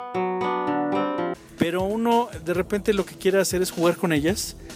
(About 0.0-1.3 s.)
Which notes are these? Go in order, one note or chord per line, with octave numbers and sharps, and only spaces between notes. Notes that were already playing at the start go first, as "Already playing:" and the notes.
Already playing: B3
F#3
B3 D4
D3
G3 C4
F3